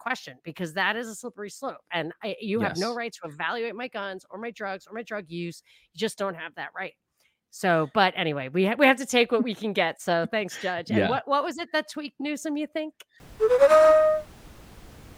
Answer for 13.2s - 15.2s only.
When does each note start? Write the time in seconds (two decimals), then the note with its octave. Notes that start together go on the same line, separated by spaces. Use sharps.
13.40 A4
13.49 B4
13.59 C#5
13.69 D#5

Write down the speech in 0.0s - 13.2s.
question because that is a slippery slope. And I, you have no right to evaluate my guns or my drugs or my drug use. You just don't have that right. So, but anyway, we, ha- we have to take what we can get. So thanks, Judge. And Yeah. what, what was it that tweaked Newsom, you think?